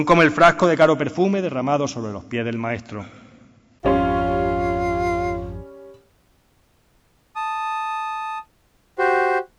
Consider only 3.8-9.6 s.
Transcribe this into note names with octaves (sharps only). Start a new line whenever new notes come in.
G#1 F2 G3 C#4 F4 C6
A5 D#6
F#4 G4 C5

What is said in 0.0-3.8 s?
como el frasco de caro perfume derramado sobre los pies del Maestro.